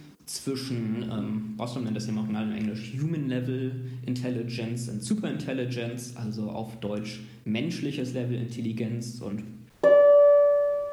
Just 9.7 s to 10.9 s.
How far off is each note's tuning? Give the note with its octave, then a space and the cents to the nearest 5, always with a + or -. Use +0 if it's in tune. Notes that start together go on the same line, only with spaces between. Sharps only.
D5 -25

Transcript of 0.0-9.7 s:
zwischen, ähm, Bostrom nennt das im Original in Englisch Human Level Intelligence und Super Intelligence, also auf Deutsch menschliches Level Intelligenz und